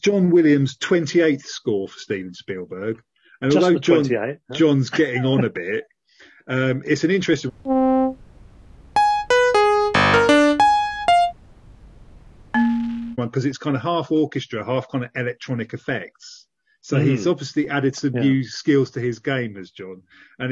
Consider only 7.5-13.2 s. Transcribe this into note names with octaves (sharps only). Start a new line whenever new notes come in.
C4
G#5
B4
G#4
G1
A#4
D4
G#5
F5
A#3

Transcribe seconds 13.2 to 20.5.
one because it's kind of half orchestra, half kind of electronic effects. So Mm. he's obviously added some Yeah. new skills to his game as John, and